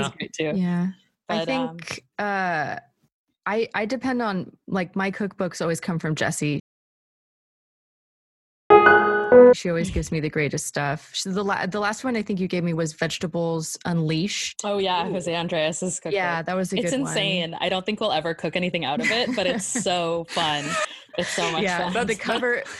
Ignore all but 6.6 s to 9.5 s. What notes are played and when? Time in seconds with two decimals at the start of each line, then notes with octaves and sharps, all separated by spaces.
8.70 G#4
8.86 F#6
9.32 B3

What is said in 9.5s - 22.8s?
She always gives me the greatest stuff. She, the la- the last one I think you gave me was Vegetables Unleashed. Oh yeah, Jose Andrés's cookbook. Yeah, that was a it's good one. insane. I don't think we'll ever cook anything out of it, but it's so fun. It's so much yeah, fun. but the cover,